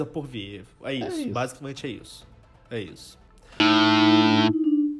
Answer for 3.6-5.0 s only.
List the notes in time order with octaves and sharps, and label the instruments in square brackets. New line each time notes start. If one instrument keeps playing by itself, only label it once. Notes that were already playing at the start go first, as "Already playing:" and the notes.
Already playing: [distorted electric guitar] A2 [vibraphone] D#4
[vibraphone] D#4
E4
D4
D#4
E4
D#4
D4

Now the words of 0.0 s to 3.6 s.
por vir. É isso, isso. basicamente é isso. É isso.